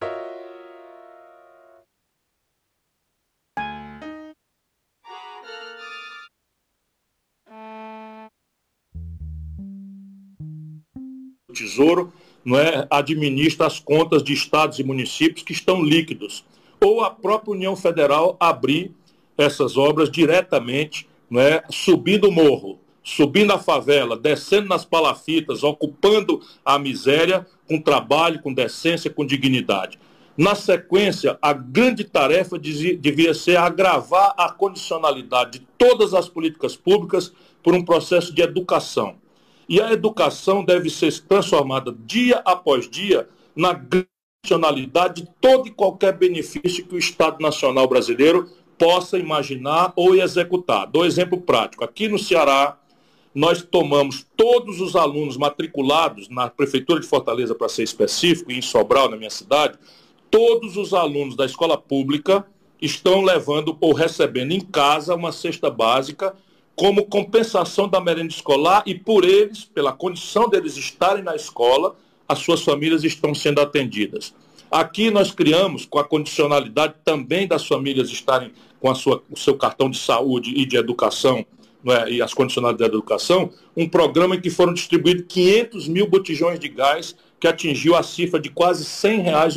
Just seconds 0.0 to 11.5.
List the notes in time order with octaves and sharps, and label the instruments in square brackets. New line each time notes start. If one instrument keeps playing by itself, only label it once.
[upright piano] F4 F#4 A#4 C#5 D#5 E5
[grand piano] D2 [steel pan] G#5
[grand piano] D#4
[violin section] F#4 G#4 A#5 B5 D6
A#3 A4 F6 F#6 A#6
D6 D#6 F6 A6
[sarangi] A3
[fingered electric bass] E2
D#2
G3
D#3
C4